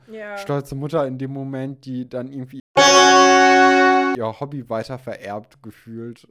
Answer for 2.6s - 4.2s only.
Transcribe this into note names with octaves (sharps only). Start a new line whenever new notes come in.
C#4 F#4